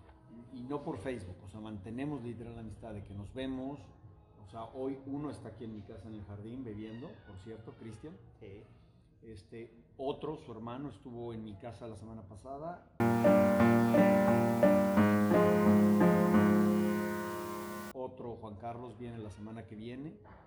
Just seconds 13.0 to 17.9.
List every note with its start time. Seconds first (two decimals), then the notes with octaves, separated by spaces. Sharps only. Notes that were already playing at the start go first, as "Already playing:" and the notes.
Already playing: A#2 G3
13.24 G3 D4
13.60 A#2
13.94 G3 D4
14.28 A#2
14.63 G3 D4
14.97 G#2
15.31 F3 G#3
15.66 G#2
16.00 F3 G#3
16.34 G#2